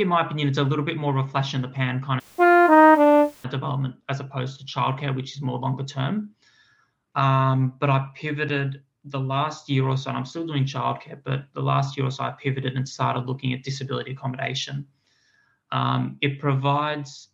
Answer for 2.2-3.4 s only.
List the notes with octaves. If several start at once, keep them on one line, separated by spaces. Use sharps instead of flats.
F4
D#4
D4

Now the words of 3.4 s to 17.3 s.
of development as opposed to childcare, which is more longer term. Um, but I pivoted the last year or so, and I'm still doing childcare, but the last year or so, I pivoted and started looking at disability accommodation. Um, it provides,